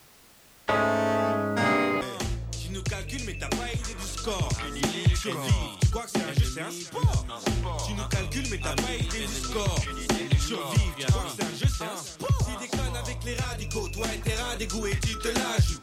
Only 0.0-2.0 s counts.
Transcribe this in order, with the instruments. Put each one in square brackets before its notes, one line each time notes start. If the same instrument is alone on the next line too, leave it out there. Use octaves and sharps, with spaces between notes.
[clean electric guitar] G#2 G#3 C#4 [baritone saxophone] A3
[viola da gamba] G2 C3 G#4 [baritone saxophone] A#3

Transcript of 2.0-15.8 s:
Tu nous calcules, mais t'as pas idée du score. Survie, tu crois que c'est un jeu, c'est un sport. Tu nous calcules, mais t'as pas idée du score. Survivre, tu crois que c'est un jeu, c'est un sport. Si déconnes avec les radicaux, toi et tes rats d'égout et tu te lâches.